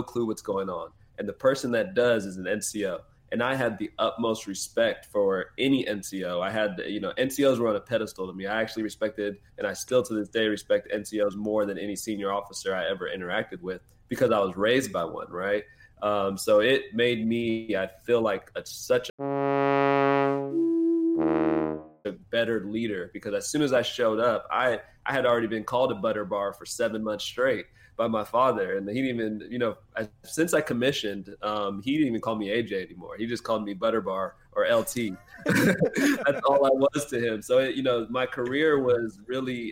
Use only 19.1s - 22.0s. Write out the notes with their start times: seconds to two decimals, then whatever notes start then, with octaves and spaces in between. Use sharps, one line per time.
19.20 C#3
20.52 E4
21.17 D#2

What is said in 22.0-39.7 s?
a better leader because as soon as I showed up, I, I had already been called a butter bar for seven months straight by my father. And he didn't even, you know, I, since I commissioned, um, he didn't even call me AJ anymore. He just called me butter bar or LT. That's all I was to him. So, it, you know, my career was really